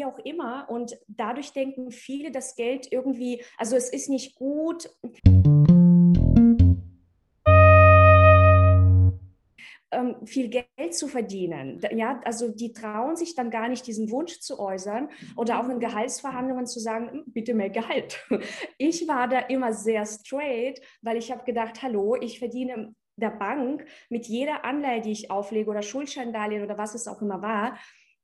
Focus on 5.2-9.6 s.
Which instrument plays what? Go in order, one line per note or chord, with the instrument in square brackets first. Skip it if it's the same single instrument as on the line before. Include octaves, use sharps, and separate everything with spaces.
[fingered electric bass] F#2
D3
F3
E1
A#3
F2
[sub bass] F#2 [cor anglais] D#5